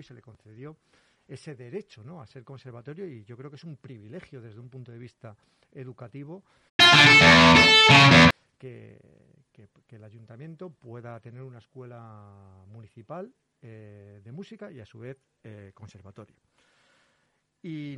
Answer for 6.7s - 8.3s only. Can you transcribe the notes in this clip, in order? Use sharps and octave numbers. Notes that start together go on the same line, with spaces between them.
F4
D3
A4
E2
A4
C#3
E2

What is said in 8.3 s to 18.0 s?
que, el ayuntamiento pueda tener una escuela municipal eh, de música y a su vez eh, conservatorio. Y